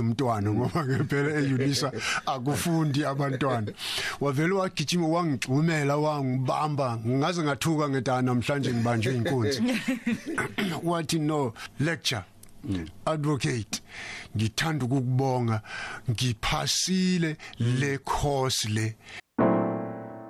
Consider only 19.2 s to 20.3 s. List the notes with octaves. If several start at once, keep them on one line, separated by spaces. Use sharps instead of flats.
A#2 F#3 A3 C4 E4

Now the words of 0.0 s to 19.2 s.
umntwana ngoba ngempela eUnisa akufundi abantwana. Wavele wagijima wangigcumela wangibamba ngaze ngathuka ngedana namhlanje ngibanjwe inkunzi. Wathi no lecture. Advocate ngithanda ukukubonga ngiphasile le course le